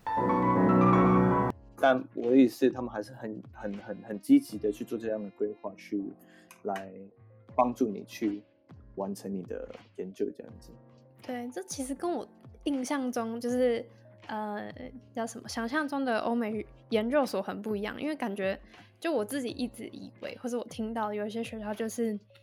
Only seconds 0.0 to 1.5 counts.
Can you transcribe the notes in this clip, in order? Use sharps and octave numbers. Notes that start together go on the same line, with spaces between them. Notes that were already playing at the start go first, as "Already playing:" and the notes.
A5
B1 B2 F#3 C#4 B5
C#6
B5
B1 B2 F#3 C#4
E6
D6
C#2 B2 F#3 C#6
B2 F#3 B5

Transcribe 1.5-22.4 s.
但我的意思，他们还是很很很很积极的去做这样的规划，去来帮助你去完成你的研究这样子。对，这其实跟我印象中就是呃叫什么？想象中的欧美研究所很不一样，因为感觉就我自己一直以为，或者我听到有一些学校就是